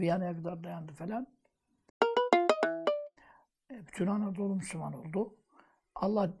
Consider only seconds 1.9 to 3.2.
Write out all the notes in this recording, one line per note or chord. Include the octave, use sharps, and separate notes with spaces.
A#4
B4
F4
D#5
E3
D5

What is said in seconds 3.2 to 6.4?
E, bütün Anadolu Müslüman oldu. Allah